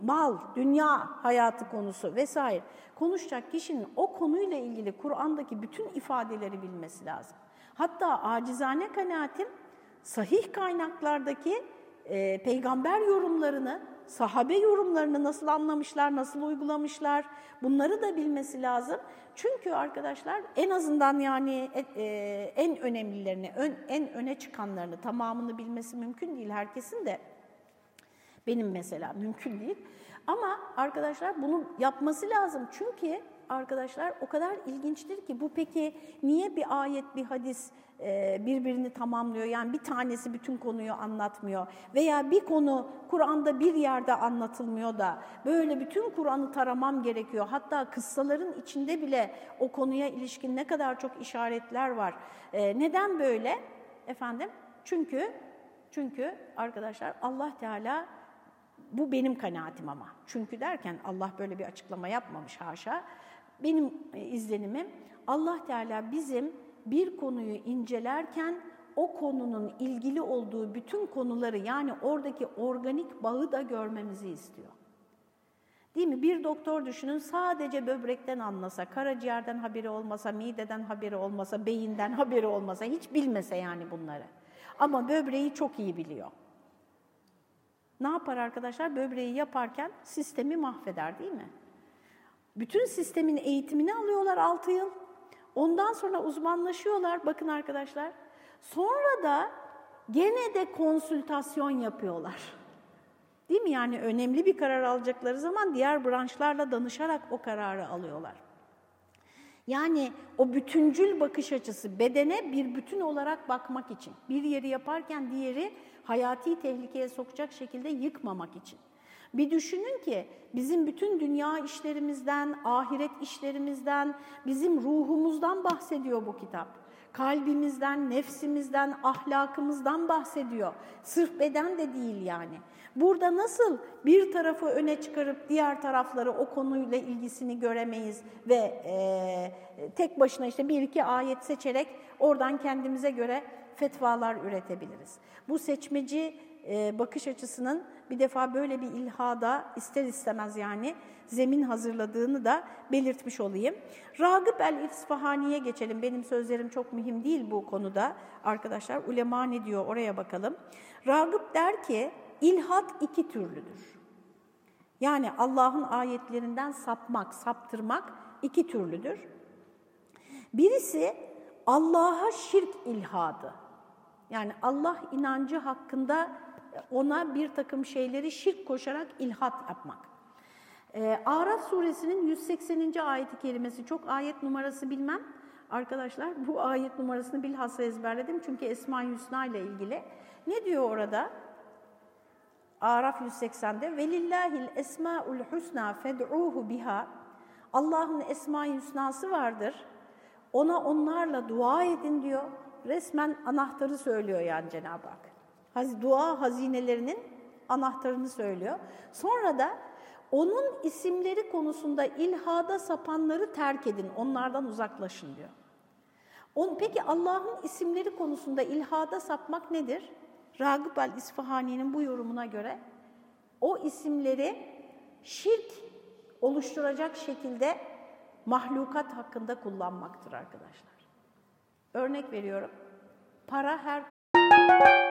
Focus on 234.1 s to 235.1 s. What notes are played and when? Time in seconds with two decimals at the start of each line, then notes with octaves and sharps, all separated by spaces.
234.34 F4 A#5
234.51 G#5
234.57 F4
234.69 F#5
234.80 C#5 G#5
234.85 G5